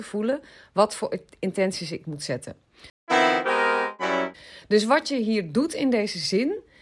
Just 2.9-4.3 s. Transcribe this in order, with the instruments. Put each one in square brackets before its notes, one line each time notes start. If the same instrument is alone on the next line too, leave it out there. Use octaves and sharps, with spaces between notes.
[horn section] D#3 F3 B3 C4 E4
G#3 B3 C4 G4 A#4
F#2 F#3 G3 C#4 E4 B5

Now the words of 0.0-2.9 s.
voelen wat voor intenties ik moet zetten.